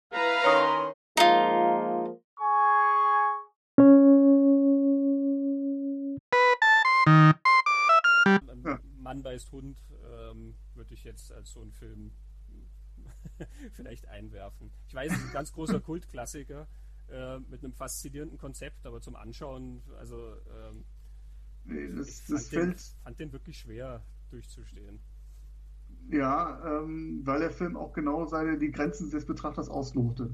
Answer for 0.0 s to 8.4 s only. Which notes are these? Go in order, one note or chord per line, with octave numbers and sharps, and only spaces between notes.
E4 B4 F5 A#5
D#3 C#4 C#5 C6 D#6
F3 G#3 A#3 D#4 F4
G#4 G#5 C#6
C#4 C#5
B4
A5
C6
D#3
C6
D6
E5
F6
G3